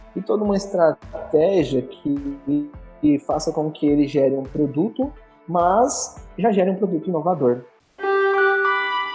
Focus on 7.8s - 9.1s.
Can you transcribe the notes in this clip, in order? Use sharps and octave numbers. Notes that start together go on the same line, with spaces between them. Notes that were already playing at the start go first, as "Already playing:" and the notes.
G4
D6 F#6
B5 D6